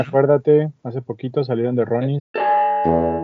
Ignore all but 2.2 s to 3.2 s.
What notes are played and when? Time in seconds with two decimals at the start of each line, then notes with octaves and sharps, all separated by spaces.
2.35 A4 D5 G#5
2.84 E2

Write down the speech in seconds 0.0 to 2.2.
Acuérdate, hace poquito salieron de Ronnie,